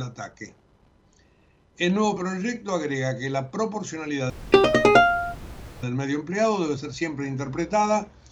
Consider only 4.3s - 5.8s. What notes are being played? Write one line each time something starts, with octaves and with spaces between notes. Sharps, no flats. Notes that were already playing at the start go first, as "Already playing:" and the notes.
G4
D#5
D#5
G#4
F5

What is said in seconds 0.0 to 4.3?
ataque. El nuevo proyecto agrega que la proporcionalidad